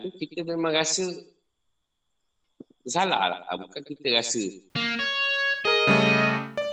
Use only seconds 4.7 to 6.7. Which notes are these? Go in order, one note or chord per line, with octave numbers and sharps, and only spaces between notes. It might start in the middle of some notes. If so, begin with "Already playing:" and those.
A#3
C#5
G#4 A#4 D#5
C#3 G3 A3
D5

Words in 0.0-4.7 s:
tu, kita memang rasa salah lah. Bukan kita rasa